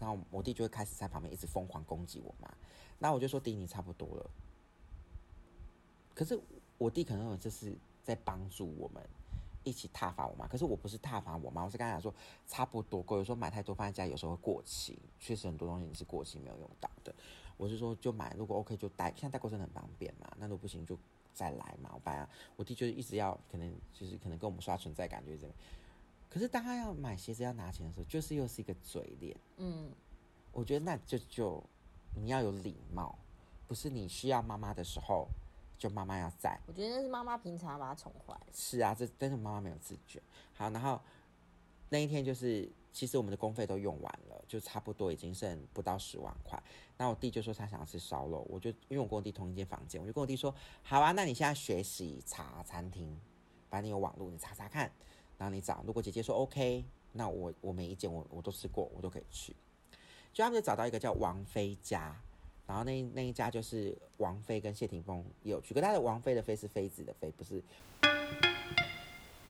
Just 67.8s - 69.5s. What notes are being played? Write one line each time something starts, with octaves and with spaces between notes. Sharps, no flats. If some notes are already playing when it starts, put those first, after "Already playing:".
D4 G#5
F4 G#5
F5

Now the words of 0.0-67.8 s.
然后我弟就会开始在旁边一直疯狂攻击我妈。那我就说弟你差不多了。可是我弟可能有这是在帮助我们一起踏伐我妈。可是我不是踏伐我妈，我是刚才讲说差不多够。有时候买太多放在家，有时候会过期。确实很多东西你是过期没有用到的。我是说就买，如果 OK 就带，现在带过真的很方便嘛。那如果不行就。再来嘛，我爸啊，我弟就是一直要，可能就是可能跟我们刷存在感，就是这样。可是当他要买鞋子要拿钱的时候，就是又是一个嘴脸。嗯，我觉得那就就你要有礼貌，不是你需要妈妈的时候，就妈妈要在。我觉得那是妈妈平常把他宠坏。是啊，这但是妈妈没有自觉。好，然后那一天就是。其实我们的工费都用完了，就差不多已经剩不到十万块。那我弟就说他想要吃烧肉，我就因为我跟我弟同一间房间，我就跟我弟说：好啊，那你现在学习查餐厅，反正你有网络，你查查看，然后你找。如果姐姐说 OK，那我我每一间我我都吃过，我都可以去。就他们就找到一个叫王菲家。然后那那一家就是王菲跟谢霆锋也有去，可他的王菲的菲是妃子的妃，不是